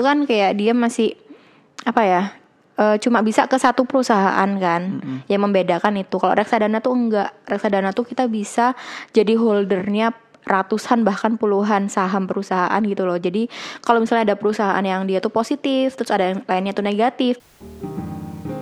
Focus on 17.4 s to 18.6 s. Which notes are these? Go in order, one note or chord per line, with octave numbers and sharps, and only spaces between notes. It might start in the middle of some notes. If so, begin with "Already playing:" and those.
D#1
C3 D#3
F2 G#2 D3 D#3
D#3 G#3 C4